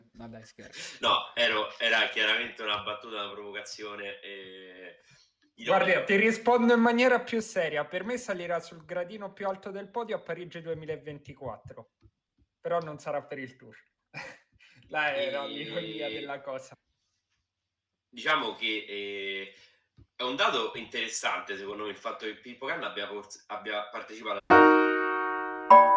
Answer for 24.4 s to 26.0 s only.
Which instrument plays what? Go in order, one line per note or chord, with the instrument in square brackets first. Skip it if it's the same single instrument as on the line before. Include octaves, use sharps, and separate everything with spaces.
[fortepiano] D#4 F#4 A#4
[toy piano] D5 G5 B5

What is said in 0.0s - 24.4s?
No, dai, scherzo. No, ero- era chiaramente una battuta, una provocazione. E... Guarda, ti rispondo in maniera più seria. Per me salirà sul gradino più alto del podio a Parigi 2024, però non sarà per il tour. Là era E- l'ironia della cosa. Diciamo che eh, è un dato interessante secondo me il fatto che Pippo Canna abbia, pors- abbia partecipato